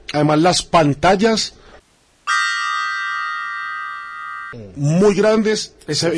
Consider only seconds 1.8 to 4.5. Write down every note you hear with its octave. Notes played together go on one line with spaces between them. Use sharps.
D6 D#6 F6 G6 A#6 B6